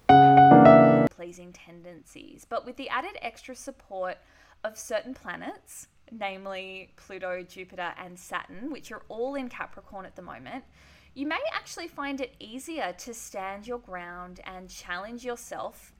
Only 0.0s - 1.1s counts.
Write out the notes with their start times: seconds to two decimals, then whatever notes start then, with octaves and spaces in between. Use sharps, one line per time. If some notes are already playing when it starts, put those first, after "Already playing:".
0.09 C#3 F#5
0.37 F#5
0.51 E3 A#3 D4
0.65 E5